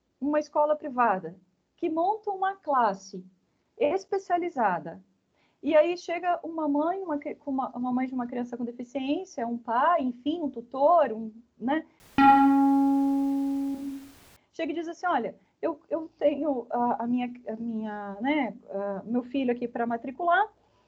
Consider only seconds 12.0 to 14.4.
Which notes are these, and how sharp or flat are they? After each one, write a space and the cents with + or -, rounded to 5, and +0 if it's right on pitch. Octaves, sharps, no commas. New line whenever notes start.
C#4 -10